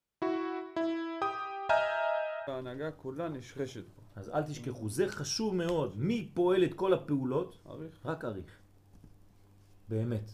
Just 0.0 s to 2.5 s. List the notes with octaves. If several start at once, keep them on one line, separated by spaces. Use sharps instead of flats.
E4 F#4
E4
G4 G5 D#6
D#5 E5 G#5 A#5 F6 G6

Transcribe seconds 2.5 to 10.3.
ההנהגה כולה נשרשת בו. אז אל תשכחו, זה חשוב מאוד. מי פועל את כל הפעולות? אריך? רק אריך. באמת,